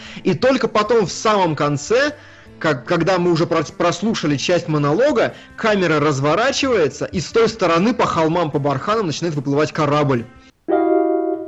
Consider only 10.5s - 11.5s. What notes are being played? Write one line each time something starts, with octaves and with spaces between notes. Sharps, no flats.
E4 F#4 G4 D#5 F5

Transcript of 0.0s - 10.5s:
И только потом в самом конце как, когда мы уже прослушали часть монолога, камера разворачивается, и с той стороны по холмам, по барханам начинает выплывать корабль